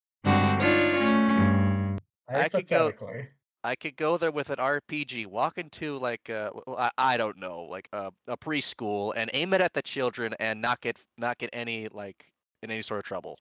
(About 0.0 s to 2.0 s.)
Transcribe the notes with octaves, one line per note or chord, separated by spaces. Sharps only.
G2 D3 G#3 C4 D4 F#4
D4 D#4 F4 C#5 D5
A3 C#4
G2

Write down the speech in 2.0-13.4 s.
I could go- Hypothetically. I could go there with an RPG, walk into like uh, I, I don't know, like a, a preschool, and aim it at the children and not get not get any like in any sort of trouble.